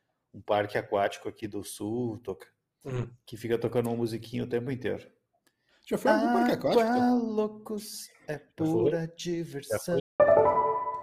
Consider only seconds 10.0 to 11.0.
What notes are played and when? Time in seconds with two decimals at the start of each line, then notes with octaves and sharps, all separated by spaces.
10.20 D5
10.28 E5
10.37 A4
10.45 B5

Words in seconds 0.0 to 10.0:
um parque aquático aqui do sul, toca, Hum. que fica tocando uma musiquinha o tempo inteiro. Já foi algum parque aquático? Aqualocos é pura Já fui diversão.